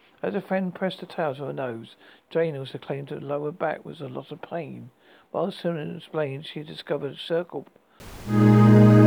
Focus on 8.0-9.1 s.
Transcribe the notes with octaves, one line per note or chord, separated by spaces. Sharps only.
A#2 G#3 D#4 G#4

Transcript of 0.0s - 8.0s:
As a friend pressed the towel to her nose, Jane also claimed that the lower back was a lot of pain. While soon explained, she discovered a circle